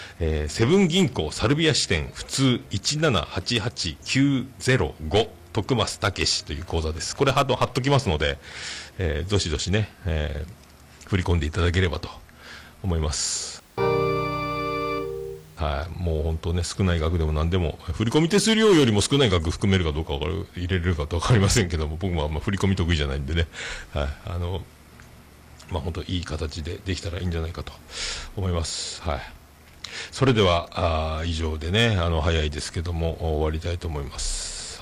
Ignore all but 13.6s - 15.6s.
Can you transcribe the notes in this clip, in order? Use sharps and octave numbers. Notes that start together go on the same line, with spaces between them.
B1 G2 D#3 D4 G4 A#4 D6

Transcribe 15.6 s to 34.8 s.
はい。もう本当ね、少ない額でも何でも、振込手数料よりも少ない額含めるかどうかわかる、入れれるかとわかりませんけども、僕もあんま振り込み得意じゃないんでね、はい。あの、まあ本当いい形でできたらいいんじゃないかと思います。はい。それでは、あ以上でね、あの、早いですけども、終わりたいと思います。